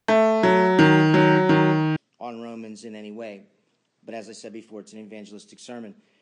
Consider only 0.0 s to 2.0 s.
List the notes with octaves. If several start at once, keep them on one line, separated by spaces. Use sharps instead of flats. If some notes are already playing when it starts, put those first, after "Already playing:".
A3
F#3
D#3
F#3
D#3